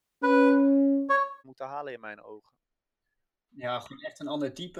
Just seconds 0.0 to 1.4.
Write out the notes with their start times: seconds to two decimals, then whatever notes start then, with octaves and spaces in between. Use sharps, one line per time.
0.23 C#4 B4
1.10 C#5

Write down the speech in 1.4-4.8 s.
moeten halen in mijn ogen. Ja, gewoon echt een ander type.